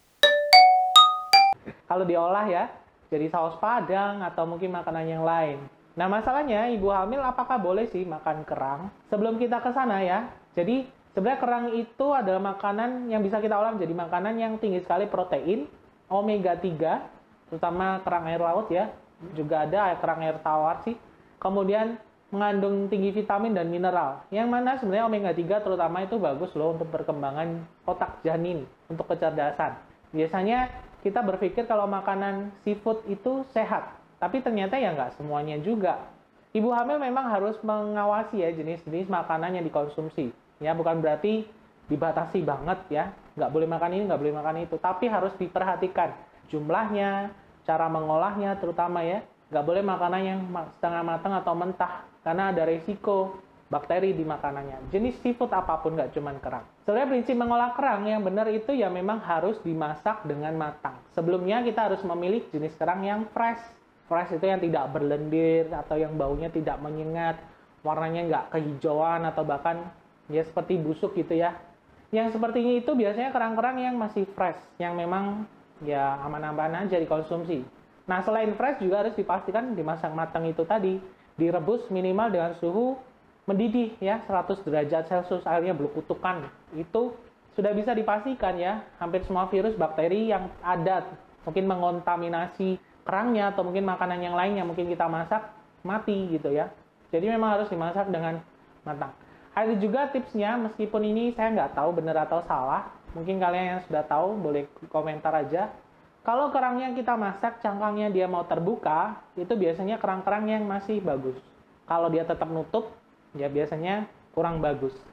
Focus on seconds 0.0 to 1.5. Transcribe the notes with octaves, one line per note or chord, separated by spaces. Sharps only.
D5
F#5
D#6
G5